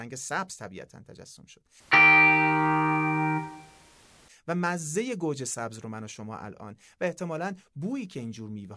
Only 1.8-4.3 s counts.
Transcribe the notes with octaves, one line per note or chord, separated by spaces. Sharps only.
D#3 G4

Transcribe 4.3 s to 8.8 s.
و مزه گوجه سبز رو من و شما الان و احتمالا بویی که اینجور میوه